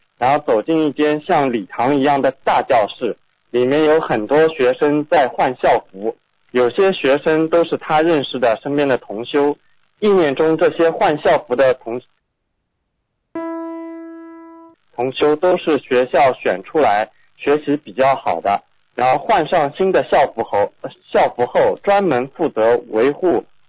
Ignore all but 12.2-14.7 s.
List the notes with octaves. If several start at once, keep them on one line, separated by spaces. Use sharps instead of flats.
E4